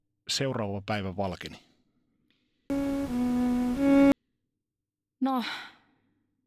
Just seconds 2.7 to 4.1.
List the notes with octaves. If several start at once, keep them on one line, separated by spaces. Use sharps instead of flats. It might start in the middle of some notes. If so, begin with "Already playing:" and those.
Already playing: C#4
B3
C#4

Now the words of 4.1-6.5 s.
No,